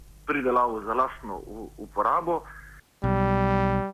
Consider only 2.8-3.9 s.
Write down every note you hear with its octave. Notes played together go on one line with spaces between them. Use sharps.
B1 G3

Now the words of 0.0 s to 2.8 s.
pridelavo za lastno uporabo,